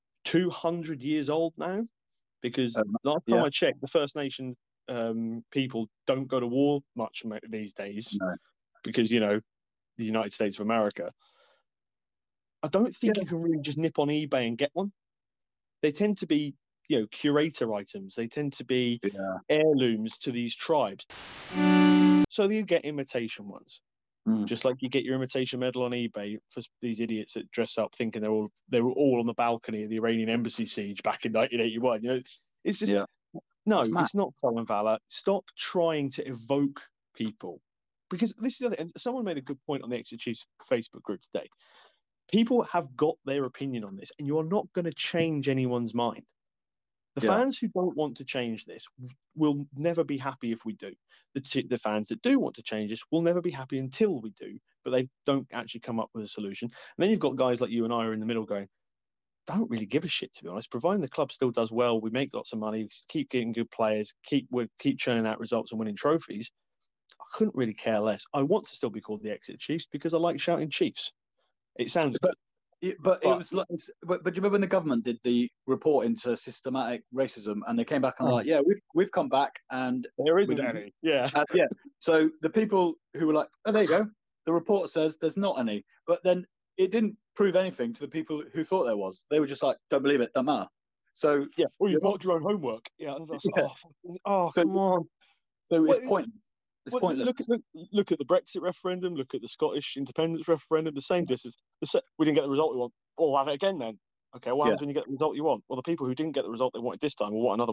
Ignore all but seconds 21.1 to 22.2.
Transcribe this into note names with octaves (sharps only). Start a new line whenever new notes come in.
F#3 D4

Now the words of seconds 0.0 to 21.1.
200 years old now because um, last time yeah. I checked, the First Nation um, people don't go to war much these days no. because, you know, the United States of America. I don't think yeah. you can really just nip on eBay and get one. They tend to be, you know, curator items. They tend to be yeah. heirlooms to these tribes.